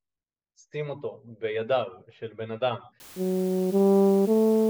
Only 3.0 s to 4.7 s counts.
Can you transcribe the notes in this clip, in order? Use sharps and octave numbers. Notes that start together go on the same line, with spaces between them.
F#3
G3
A3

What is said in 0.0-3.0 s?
שים אותו בידיו של בן אדם